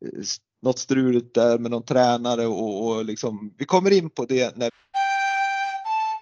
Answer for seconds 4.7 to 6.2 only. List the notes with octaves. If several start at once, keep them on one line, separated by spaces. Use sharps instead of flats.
G5
A5